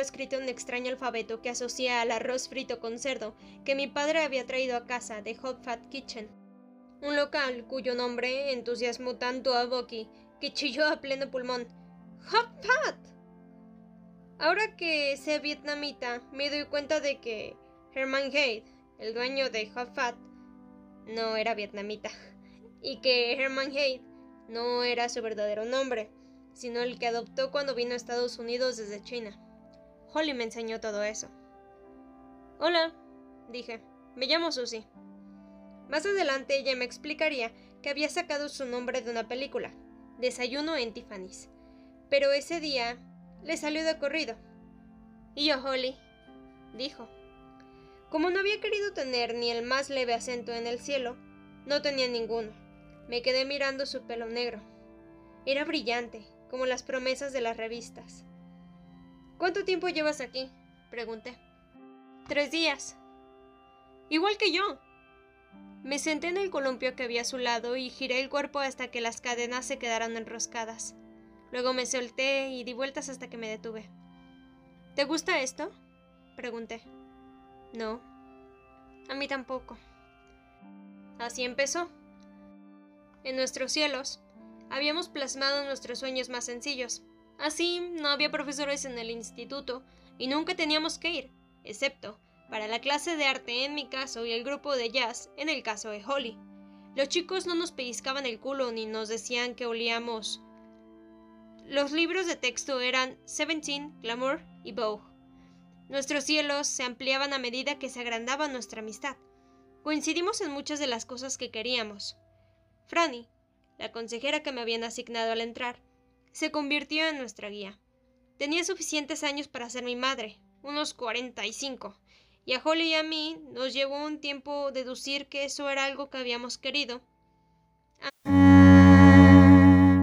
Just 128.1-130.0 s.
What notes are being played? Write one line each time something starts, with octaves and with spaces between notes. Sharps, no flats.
F#2 C#4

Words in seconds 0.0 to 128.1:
escrito en un extraño alfabeto que asocia al arroz frito con cerdo que mi padre había traído a casa de Hot Fat Kitchen, un local cuyo nombre entusiasmó tanto a Bucky que chilló a pleno pulmón. ¡Hot Fat! Ahora que sé vietnamita, me doy cuenta de que Herman Haidt, el dueño de Hot Fat, no era vietnamita, y que Herman Haidt no era su verdadero nombre sino el que adoptó cuando vino a Estados Unidos desde China. Holly me enseñó todo eso. Hola, dije, me llamo Susie. Más adelante ella me explicaría que había sacado su nombre de una película, Desayuno en Tiffany's, pero ese día le salió de corrido. Y yo, Holly, dijo. Como no había querido tener ni el más leve acento en el cielo, no tenía ninguno. Me quedé mirando su pelo negro. Era brillante, como las promesas de las revistas. ¿Cuánto tiempo llevas aquí? pregunté. Tres días. Igual que yo. Me senté en el columpio que había a su lado y giré el cuerpo hasta que las cadenas se quedaron enroscadas. Luego me solté y di vueltas hasta que me detuve. ¿Te gusta esto? pregunté. No. A mí tampoco. Así empezó. En nuestros cielos, habíamos plasmado nuestros sueños más sencillos. Así, no había profesores en el instituto y nunca teníamos que ir, excepto para la clase de arte en mi caso y el grupo de jazz en el caso de Holly. Los chicos no nos pellizcaban el culo ni nos decían que olíamos. Los libros de texto eran Seventeen, Glamour y Vogue. Nuestros cielos se ampliaban a medida que se agrandaba nuestra amistad. Coincidimos en muchas de las cosas que queríamos. Franny, la consejera que me habían asignado al entrar, se convirtió en nuestra guía. Tenía suficientes años para ser mi madre, unos 45, y a Holly y a mí nos llevó un tiempo deducir que eso era algo que habíamos querido a